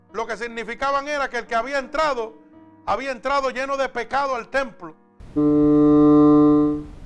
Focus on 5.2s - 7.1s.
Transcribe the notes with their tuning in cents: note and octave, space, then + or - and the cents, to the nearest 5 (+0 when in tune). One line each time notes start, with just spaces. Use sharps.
D3 +20